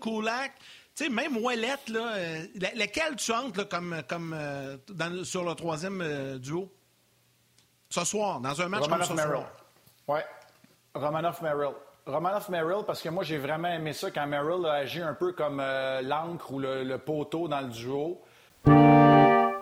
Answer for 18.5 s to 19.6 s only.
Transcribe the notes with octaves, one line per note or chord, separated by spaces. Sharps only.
D3 A#3 G4 D5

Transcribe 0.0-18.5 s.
Kulak. Tu sais, même Ouellette, là, lequel tu entres comme, comme sur le troisième duo? Ce soir, dans un match Romanoff comme ce Merrill. Oui. Romanoff Merrill. Romanoff Merrill, parce que moi, j'ai vraiment aimé ça quand Merrill a agi un peu comme euh, l'encre ou le, poteau dans le duo.